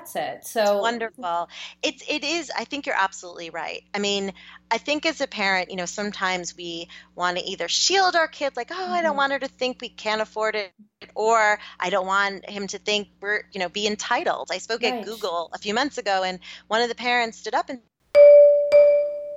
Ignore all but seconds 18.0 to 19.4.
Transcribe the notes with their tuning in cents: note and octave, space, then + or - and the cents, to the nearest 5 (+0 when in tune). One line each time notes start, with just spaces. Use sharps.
D5 -20
D5 -5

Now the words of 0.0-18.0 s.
gets it. So it's wonderful. It's it is. I think you're absolutely right. I mean, I think as a parent, you know, sometimes we want to either shield our kids, like, oh, I don't mm-hmm. want her to think we can't afford it or I don't want him to think we're, you know, be entitled. I spoke right. at Google a few months ago, and one of the parents stood up and